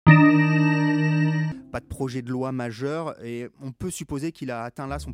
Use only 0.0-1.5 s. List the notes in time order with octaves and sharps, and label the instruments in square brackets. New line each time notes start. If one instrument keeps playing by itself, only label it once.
[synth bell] D#3 D4 A#6 E7